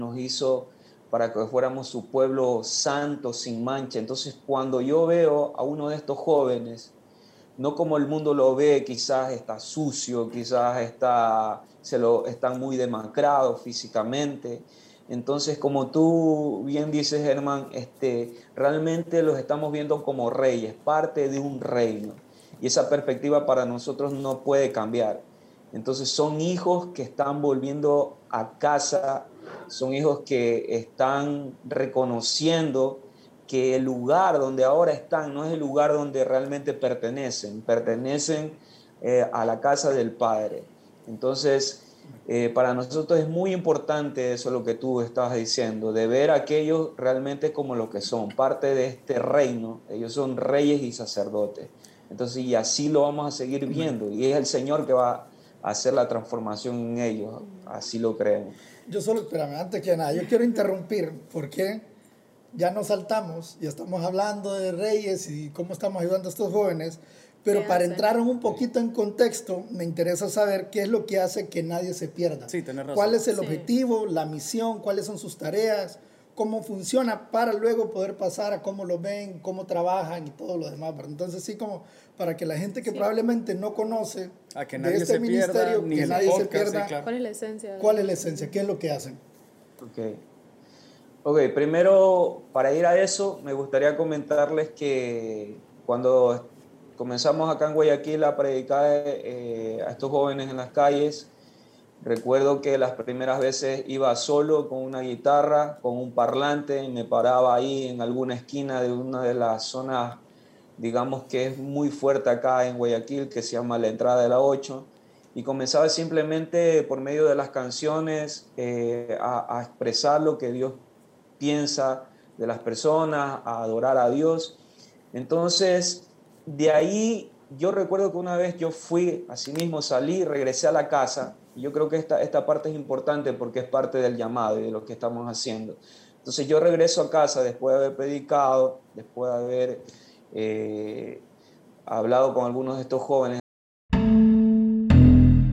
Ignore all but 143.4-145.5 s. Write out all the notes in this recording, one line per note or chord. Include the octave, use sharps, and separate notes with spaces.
A3
E1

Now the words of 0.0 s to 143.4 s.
nos hizo para que fuéramos su pueblo santo, sin mancha. Entonces, cuando yo veo a uno de estos jóvenes, no como el mundo lo ve, quizás está sucio, quizás está, se lo, están muy demacrados físicamente. Entonces, como tú bien dices, Germán, este, realmente los estamos viendo como reyes, parte de un reino. Y esa perspectiva para nosotros no puede cambiar. Entonces son hijos que están volviendo a casa, son hijos que están reconociendo que el lugar donde ahora están no es el lugar donde realmente pertenecen, pertenecen eh, a la casa del Padre. Entonces, eh, para nosotros es muy importante eso lo que tú estabas diciendo, de ver a aquellos realmente como lo que son, parte de este reino, ellos son reyes y sacerdotes. Entonces, y así lo vamos a seguir viendo, y es el Señor que va a hacer la transformación en ellos, así lo creemos. Yo solo, espérame, antes que nada, yo quiero interrumpir, porque ya nos saltamos, y estamos hablando de reyes y cómo estamos ayudando a estos jóvenes, pero para entrar un poquito en contexto, me interesa saber qué es lo que hace que nadie se pierda. Sí, razón. ¿Cuál es el objetivo, la misión, cuáles son sus tareas, cómo funciona para luego poder pasar a cómo lo ven, cómo trabajan y todo lo demás. Entonces sí, como para que la gente que probablemente no conoce a que nadie de este se ministerio, pierda, que nadie se pierda, claro. ¿cuál es la esencia? ¿Cuál es la esencia? ¿Qué es lo que hacen? Ok. Ok, primero, para ir a eso, me gustaría comentarles que cuando comenzamos acá en Guayaquil a predicar eh, a estos jóvenes en las calles, recuerdo que las primeras veces iba solo con una guitarra, con un parlante, y me paraba ahí en alguna esquina de una de las zonas, digamos que es muy fuerte acá en Guayaquil, que se llama la entrada de la 8 y comenzaba simplemente por medio de las canciones eh, a, a, expresar lo que Dios piensa de las personas, a adorar a Dios. Entonces, de ahí yo recuerdo que una vez yo fui, así mismo salí, regresé a la casa, yo creo que esta, esta parte es importante porque es parte del llamado y de lo que estamos haciendo. Entonces yo regreso a casa después de haber predicado, después de haber eh, hablado con algunos de estos jóvenes